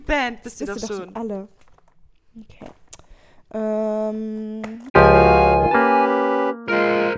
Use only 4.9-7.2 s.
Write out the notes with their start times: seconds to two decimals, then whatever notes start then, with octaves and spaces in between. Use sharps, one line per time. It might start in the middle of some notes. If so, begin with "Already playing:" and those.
4.95 C#2 F3 G4 G#5
5.12 F#4 C#5 F5
5.56 D#3 F4
5.71 A#3 C#4 G4 B4 A5
6.68 G#3 F4 A#4 C5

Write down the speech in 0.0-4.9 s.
Band, wisst ihr Wisst das ihr doch schon? alle. Okay. Ähm,